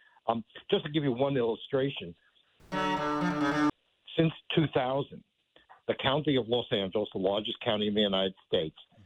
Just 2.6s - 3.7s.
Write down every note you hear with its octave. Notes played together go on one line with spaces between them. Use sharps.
D3 F#3
D3
F3
D3
C#3
D3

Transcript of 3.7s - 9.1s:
since 2000, the county of Los Angeles, the largest county in the United States,